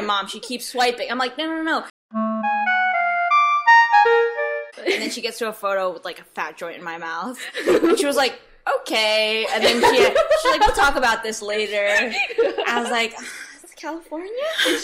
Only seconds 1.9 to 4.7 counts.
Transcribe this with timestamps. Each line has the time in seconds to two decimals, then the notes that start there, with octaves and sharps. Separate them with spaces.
2.14 A3
2.43 G#5
2.66 F#5
2.93 F5
3.30 D6
3.67 A#5
3.93 G#5
4.05 A#4
4.37 D5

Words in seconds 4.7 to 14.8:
And then she gets to a photo with like a fat joint in my mouth, and she was like, okay. And then she she's like, we'll talk about this later. I was like, it's